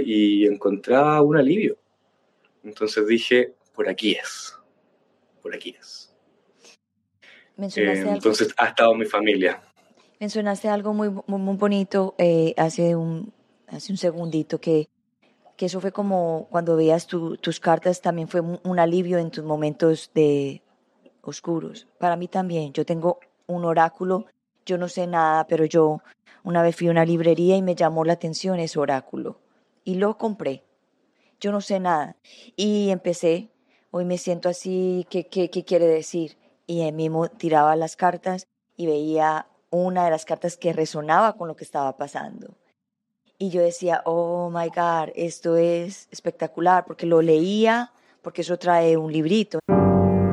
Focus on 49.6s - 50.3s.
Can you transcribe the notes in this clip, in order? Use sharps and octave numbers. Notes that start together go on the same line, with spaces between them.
G1 F#2 C#3 G3